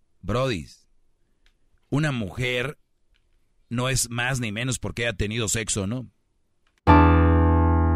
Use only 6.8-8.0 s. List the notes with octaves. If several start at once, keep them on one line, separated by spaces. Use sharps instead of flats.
E2 D4 A5 D6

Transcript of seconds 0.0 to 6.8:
Brodis, una mujer no es más ni menos porque haya tenido sexo, ¿no?